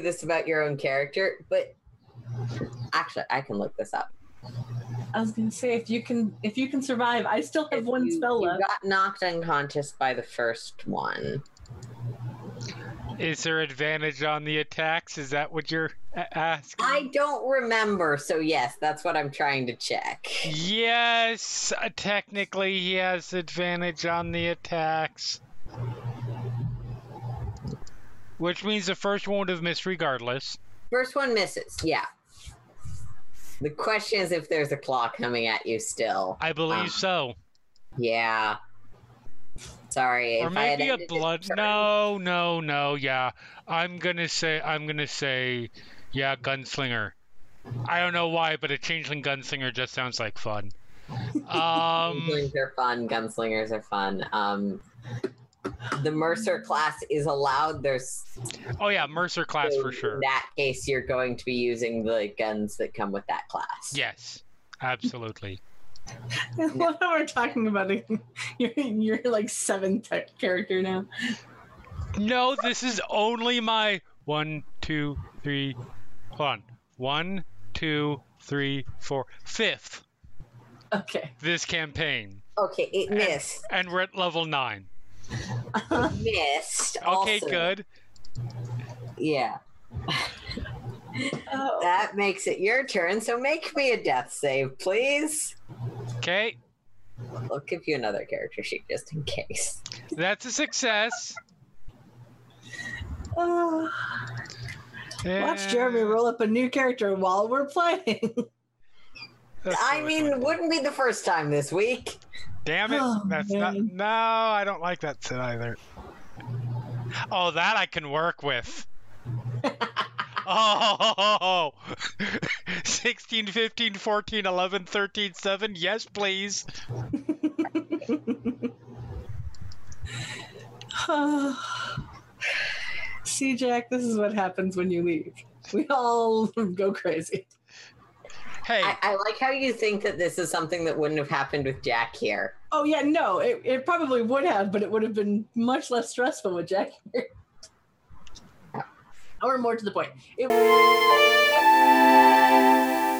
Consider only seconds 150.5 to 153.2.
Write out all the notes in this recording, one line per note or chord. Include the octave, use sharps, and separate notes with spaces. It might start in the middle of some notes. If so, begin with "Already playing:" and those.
Already playing: A#3 F4 A4
C6
D5
C4 E4 G4 A5